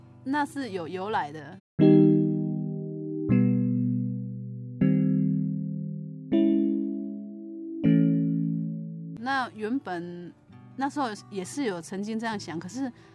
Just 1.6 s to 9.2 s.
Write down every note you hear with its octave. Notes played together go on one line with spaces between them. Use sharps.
D#3 G3 B3 D#4 G4
B2 G3 B3
D#3 G3 C4
G#3 C#4 E4
E3 A3 C#4